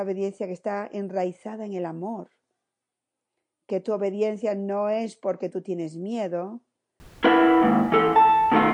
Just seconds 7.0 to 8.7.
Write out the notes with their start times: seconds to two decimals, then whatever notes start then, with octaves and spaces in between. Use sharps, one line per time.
7.24 E4 A#4 B4 E5 F#5
7.62 D#2 G#2
7.92 E3 A4
8.16 A5
8.52 B2 D#3 A3 F4